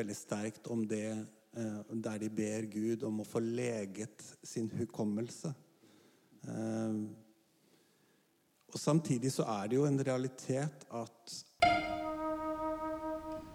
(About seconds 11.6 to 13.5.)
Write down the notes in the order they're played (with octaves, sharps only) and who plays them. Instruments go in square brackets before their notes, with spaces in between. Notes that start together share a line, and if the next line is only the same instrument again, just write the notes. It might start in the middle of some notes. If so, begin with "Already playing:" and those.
[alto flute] D#4 [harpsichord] F5